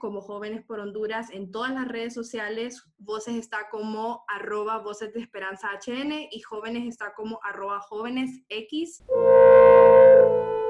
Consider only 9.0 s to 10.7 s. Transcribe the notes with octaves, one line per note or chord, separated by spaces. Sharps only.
A2 E3 A#4 C5
A4 B4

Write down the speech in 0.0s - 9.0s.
como Jóvenes por Honduras en todas las redes sociales. Voces está como arroba Voces de Esperanza HN y Jóvenes está como arroba Jóvenes X